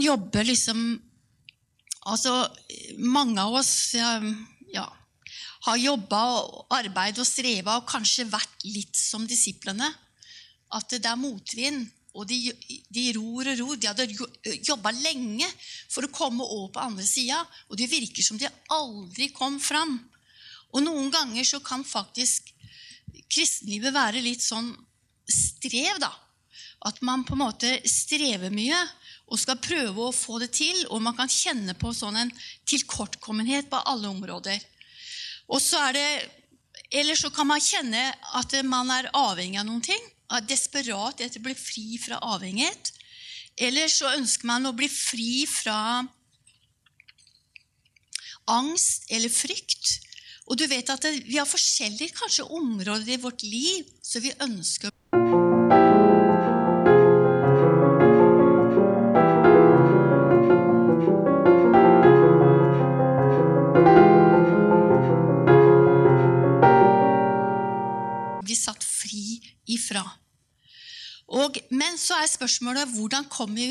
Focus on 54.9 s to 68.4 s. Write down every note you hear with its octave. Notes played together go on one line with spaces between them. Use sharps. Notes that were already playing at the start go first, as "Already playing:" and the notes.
A#2 F4
F3
A#2
F3 E4 G4
G#3
F3
F3
A#3
F3
C3 F4 G#4
F3
C4
C#3
E3
C#4
A#2 F4 G#4
F3
C#4
A#2
G3
A#2
E3 E4 G4
A#3
F4 G#4
E3
C#3
G3
C#4
A#2 F4
F3 F4
A#2
E3
G3
C#4
F3 F4
A#3
E4 G4
F3
C#3 F4 G#4
E3
C#3
F3
C4
C4
C#3
E3
C#4
E3 F4
G4
G#3 F4
E3
F3
G#3
F3
C3
E3
C#4
C#3 F4 G#4
F3
C#3
C3
F3
C#4
A#2 G4 A#4
G3
C#4